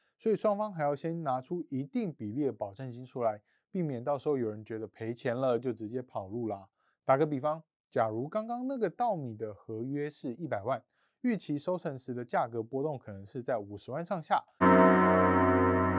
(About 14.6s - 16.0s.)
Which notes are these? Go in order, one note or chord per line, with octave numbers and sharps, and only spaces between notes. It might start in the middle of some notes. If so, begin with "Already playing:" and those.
Already playing: F#2 F#3 C4 D#4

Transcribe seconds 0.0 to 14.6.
所以双方还要先拿出一定比例的保证金出来，避免到时候有人觉得赔钱了就直接跑路啦。打个比方，假如刚刚那个稻米的合约是一百万。预期收成时的价格波动可能是在五十万上下，